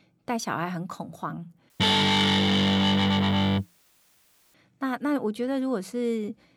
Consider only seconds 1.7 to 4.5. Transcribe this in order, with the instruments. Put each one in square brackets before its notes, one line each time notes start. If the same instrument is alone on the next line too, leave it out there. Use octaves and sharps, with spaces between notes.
[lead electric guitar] G2 A4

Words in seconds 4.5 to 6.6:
那那我觉得，如果是